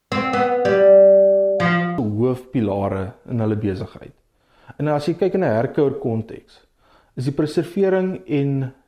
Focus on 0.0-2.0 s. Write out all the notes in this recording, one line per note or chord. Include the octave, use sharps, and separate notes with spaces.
C4
B3
G3
F3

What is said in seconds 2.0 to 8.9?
hoofpilare in hulle besigheid. En as jy kyk in 'n herkouer konteks, is die preservering en